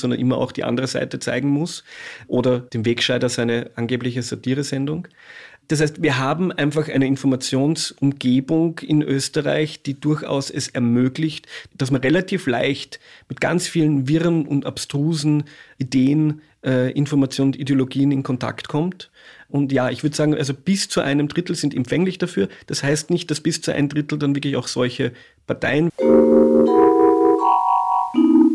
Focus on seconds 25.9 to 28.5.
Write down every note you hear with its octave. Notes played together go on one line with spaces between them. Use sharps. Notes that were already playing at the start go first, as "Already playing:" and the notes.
A#3 D#4 F#4 G4 A4 C5
E4 G4 G#4 A#4 F#5 B5
F#5 G5 A#5 B5 C#6
B3 C#4 D#4 E4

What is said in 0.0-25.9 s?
sondern immer auch die andere Seite zeigen muss oder dem Wegscheider seine angebliche Satiresendung. Das heißt, wir haben einfach eine Informationsumgebung in Österreich, die durchaus es ermöglicht, dass man relativ leicht mit ganz vielen wirren und abstrusen Ideen, äh, Informationen und Ideologien in Kontakt kommt. Und ja, ich würde sagen, also bis zu einem Drittel sind empfänglich dafür. Das heißt nicht, dass bis zu einem Drittel dann wirklich auch solche Parteien